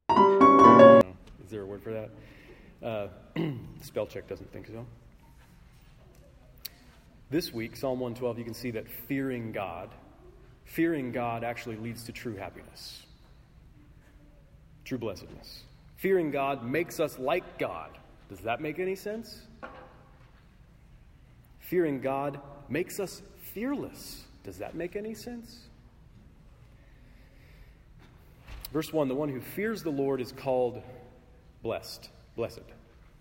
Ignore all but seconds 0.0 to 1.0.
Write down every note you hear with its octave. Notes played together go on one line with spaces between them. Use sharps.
A#5
G3 B5
C#4 C#6
C#6
A#2 B5
C#5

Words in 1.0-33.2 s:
know. Is there a word for that? Uh, spell check doesn't think so. This week, Psalm 112, you can see that fearing God, fearing God actually leads to true happiness, true blessedness. Fearing God makes us like God. Does that make any sense? Fearing God makes us fearless. Does that make any sense? Verse 1 The one who fears the Lord is called blessed. Blessed.